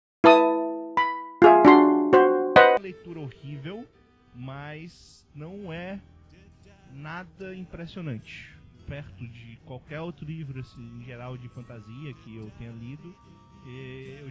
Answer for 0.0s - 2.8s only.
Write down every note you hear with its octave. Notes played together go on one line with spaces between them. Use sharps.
E4 B4 A5 D#6
B5
F4 G#4 E5
D4 F#4 C6
F#4 C5
B4 C5 D#5 F#5 B5